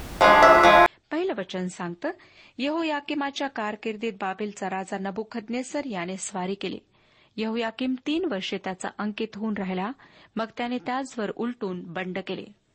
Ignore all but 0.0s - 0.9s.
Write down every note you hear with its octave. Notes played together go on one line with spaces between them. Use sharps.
F3 G#3 D4
E5
F3 G#3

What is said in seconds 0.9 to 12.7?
पहिलं वचन सांगतं यहोयाकिमाच्या कारकिर्दीत बाबेलचा राजा नबुखदनेसर याने स्वारी केली. यहोयाकिम तीन वर्षे त्याचा अंकित होऊन राहिला. मग त्याने त्याचवर उलटून बंड केले.